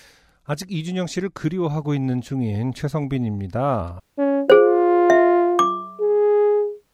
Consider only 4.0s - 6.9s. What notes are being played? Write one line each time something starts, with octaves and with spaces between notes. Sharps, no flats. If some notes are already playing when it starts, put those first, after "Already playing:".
C#4
F4 G#4 C5
E5
D6
G#4